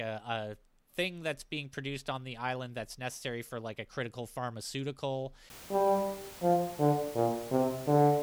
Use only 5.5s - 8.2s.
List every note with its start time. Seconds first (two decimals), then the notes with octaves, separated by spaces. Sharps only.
5.71 G3
6.42 F3
6.79 D3
7.15 A#2
7.51 C3
7.87 D3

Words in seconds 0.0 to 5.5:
a, a thing that's being produced on the island that's necessary for like a critical pharmaceutical